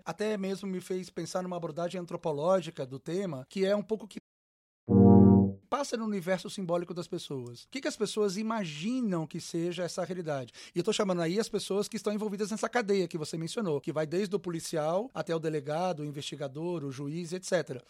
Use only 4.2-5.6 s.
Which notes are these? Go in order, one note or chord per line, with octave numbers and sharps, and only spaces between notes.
G2 A#2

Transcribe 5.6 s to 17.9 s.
passa no universo simbólico das pessoas. O que, que as pessoas imaginam que seja essa realidade? E eu estou chamando aí as pessoas que estão envolvidas nessa cadeia que você mencionou, que vai desde o policial até o delegado, o investigador, o juiz, etc.